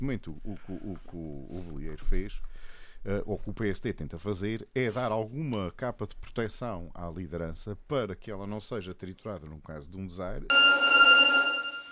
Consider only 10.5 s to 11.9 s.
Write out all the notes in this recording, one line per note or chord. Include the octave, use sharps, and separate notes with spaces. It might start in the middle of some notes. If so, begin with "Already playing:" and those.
Already playing: F6
F6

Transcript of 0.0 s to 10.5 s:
momento o que o, o, o, o fez ou que o PSD tenta fazer, é dar alguma capa de proteção à liderança para que ela não seja triturada no caso de um desaire.